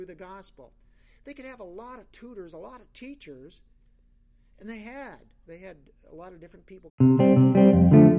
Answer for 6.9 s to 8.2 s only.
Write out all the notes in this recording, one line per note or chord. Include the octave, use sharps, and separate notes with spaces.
C3
G3 C4
C3
G3 C4
F2
D3 F3 A3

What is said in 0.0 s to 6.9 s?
the gospel. They could have a lot of tutors, a lot of teachers, and they had. They had a lot of different people